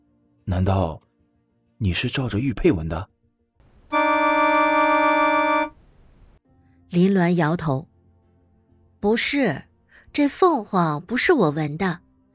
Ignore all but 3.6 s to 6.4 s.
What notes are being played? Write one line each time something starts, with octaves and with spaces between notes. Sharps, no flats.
D4 D#4 D6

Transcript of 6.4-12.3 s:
林鸾摇头：“不是，这凤凰不是我纹的，